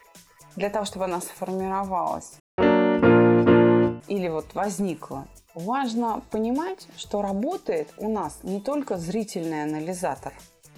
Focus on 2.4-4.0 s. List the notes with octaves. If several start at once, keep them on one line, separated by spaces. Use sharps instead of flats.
F#3 A#3 D4
A#2 F3 A#3 D4 F4
A#2 F3 A#3 D4 F4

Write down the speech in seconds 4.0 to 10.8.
или вот возникла, важно понимать, что работает у нас не только зрительный анализатор